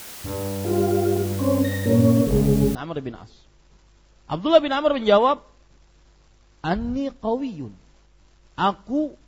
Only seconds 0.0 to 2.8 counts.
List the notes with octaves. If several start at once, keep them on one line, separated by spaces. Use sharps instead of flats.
G2
G3 F4
C4 C#4
A#6
A#2 A#3 C#4
G1 C#3 G#3